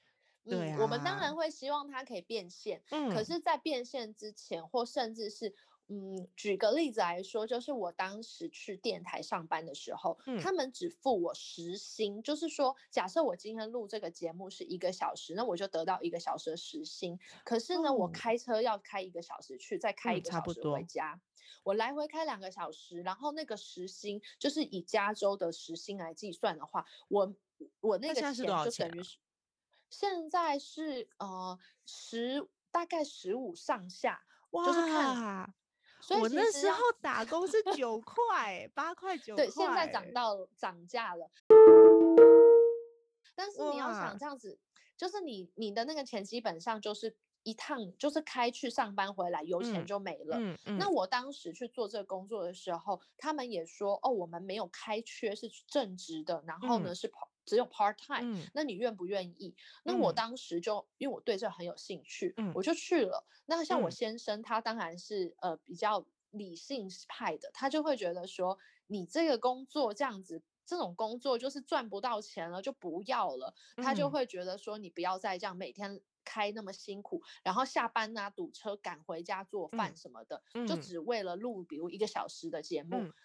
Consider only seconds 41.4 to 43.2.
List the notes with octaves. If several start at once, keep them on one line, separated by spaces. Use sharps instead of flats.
A4
E4
E4
E4
A#4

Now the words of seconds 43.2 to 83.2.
但是你要想这样子，就是你你的那个钱基本上就是一趟就是开去上班回来，油钱就没了。嗯嗯。那我当时去做这个工作的时候，他们也说哦，我们没有开缺是正职的，然后呢是跑。只有 part time，那你愿不愿意？那我当时就因为我对这很有兴趣，我就去了。那像我先生，他当然是呃比较理性派的，他就会觉得说，你这个工作这样子，这种工作就是赚不到钱了，就不要了。他就会觉得说，你不要再这样每天开那么辛苦，然后下班呢堵车赶回家做饭什么的，就只为了录比如一个小时的节目。